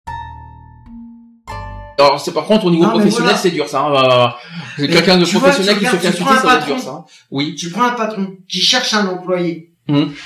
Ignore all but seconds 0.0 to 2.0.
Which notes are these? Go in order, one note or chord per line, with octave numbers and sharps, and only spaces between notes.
D#1 D#3 A5 A#5
A#3
G1 E2 D5 A5 C6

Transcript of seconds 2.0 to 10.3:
Alors, c'est par contre au niveau Non, professionnel, voilà. c'est dur, ça. hein. Mais quelqu'un de vois, professionnel qui se fait insulter, ça va être dur, patron. ça. hein. Oui. Tu prends un patron qui cherche un employé. Hum.